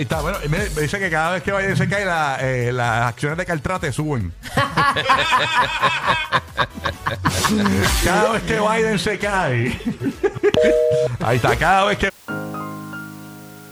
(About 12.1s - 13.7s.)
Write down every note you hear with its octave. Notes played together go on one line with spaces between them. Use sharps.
G#2 D#3 C4 F6
D#6
C6
F6